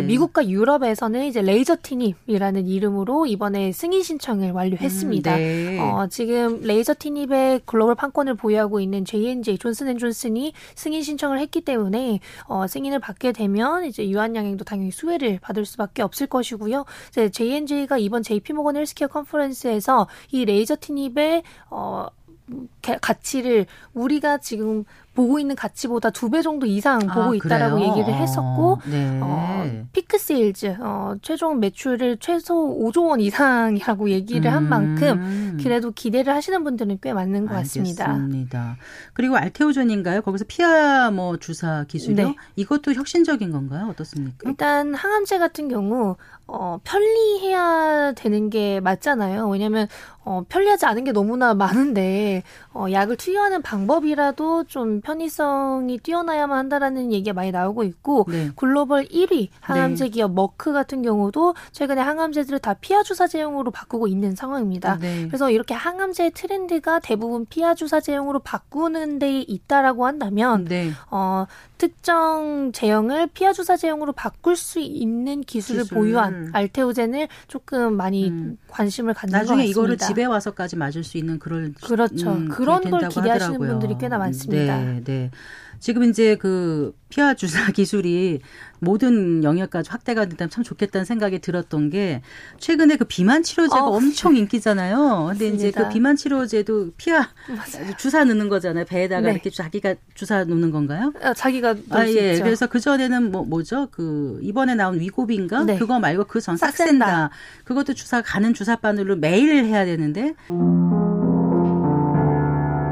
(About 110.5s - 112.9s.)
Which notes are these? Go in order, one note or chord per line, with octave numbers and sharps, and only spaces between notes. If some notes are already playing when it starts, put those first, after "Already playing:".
Already playing: F3
F2
G#3
F1
F3
D3
D2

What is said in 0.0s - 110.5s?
미국과 유럽에서는 이제 레이저티닙이라는 이름으로 이번에 승인 신청을 완료했습니다. 음, 네. 어, 지금 레이저티닙의 글로벌 판권을 보유하고 있는 J&J 존슨앤존슨이 승인 신청을 했기 때문에 어, 승인을 받게 되면 이제 유한양행도 당연히 수혜를 받을 수밖에 없을 것이고요. 이제 J&J가 이번 JP모건 헬스케어 컨퍼런스에서 이 레이저티닙의 어, 가- 가치를 우리가 지금 보고 있는 가치보다 두 배 정도 이상 보고 아, 있다라고 그래요? 얘기를 했었고 어, 네. 어, peak sales 어, 최종 매출을 최소 5조 원 이상이라고 얘기를 한 만큼 음. 그래도 기대를 하시는 분들은 꽤 많은 것 같습니다. 알겠습니다. 그리고 알테오젠인가요? 거기서 피하 뭐 주사 기술이요? 네. 이것도 혁신적인 건가요? 어떻습니까? 일단 항암제 같은 경우 어, 편리해야 되는 게 맞잖아요. 왜냐하면 어, 편리하지 않은 게 너무나 많은데 어, 약을 투여하는 방법이라도 좀 편의성이 뛰어나야만 한다라는 얘기가 많이 나오고 있고 네. 글로벌 1위 항암제 기업 머크 같은 경우도 최근에 항암제들을 다 피하 주사제형으로 바꾸고 있는 상황입니다. 네. 그래서 이렇게 항암제의 트렌드가 대부분 피하 주사제형으로 바꾸는 데 있다라고 한다면 네. 어, 특정 제형을 피하 주사 제형으로 바꿀 수 있는 기술을 기술. 보유한 알테오젠을 조금 많이 음. 관심을 갖는 것 나중에 같습니다. 이거를 집에 와서까지 맞을 수 있는 그런 그렇죠. 음, 그런 걸 기대하시는 하더라고요. 분들이 꽤나 많습니다. 네, 네. 지금 이제 그 피하 주사 기술이 모든 영역까지 확대가 된다면 참 좋겠다는 생각이 들었던 게 최근에 그 비만 치료제가 어. 엄청 인기잖아요. 근데 이제 맞습니다. 그 비만 치료제도 피하 주사 넣는 거잖아요. 배에다가 네. 이렇게 자기가 주사 놓는 건가요? 어, 자기가 아, 예. 있죠. 그래서 그 전에는 뭐, 뭐죠? 그, 이번에 나온 위고비인가? 네. 그거 말고 그 전 싹센다. 그것도 주사 가는 주사 바늘로 매일 해야 되는데,